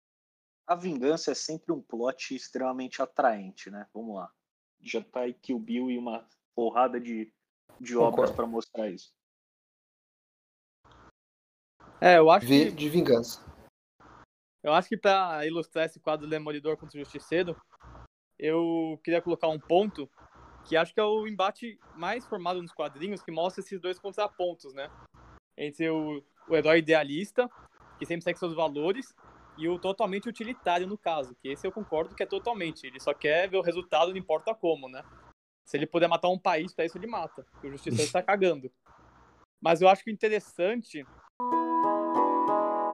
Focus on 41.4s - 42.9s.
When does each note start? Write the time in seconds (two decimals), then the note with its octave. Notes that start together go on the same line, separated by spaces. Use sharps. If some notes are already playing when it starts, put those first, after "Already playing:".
Already playing: B3
41.51 E4 B4
41.83 G#3
42.15 D4 F#4 B4
42.48 G#3